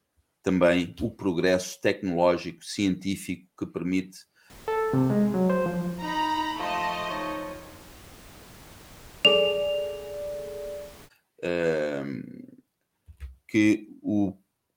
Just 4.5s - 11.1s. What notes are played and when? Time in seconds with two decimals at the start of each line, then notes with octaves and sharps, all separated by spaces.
4.68 A4
4.93 C3
5.10 G#3
5.34 F#3
5.50 C5
5.66 F3
6.01 D#4 A#5 B5
6.59 F3 A3 D#5 A5 C6
7.09 D#4 C#5
9.25 G#4 A4 D5 F7